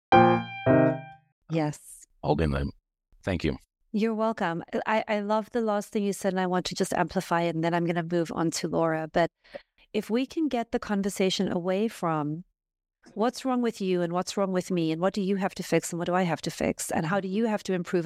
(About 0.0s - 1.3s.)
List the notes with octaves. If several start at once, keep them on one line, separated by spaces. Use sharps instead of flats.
A#2 F3 G5
C3 D#3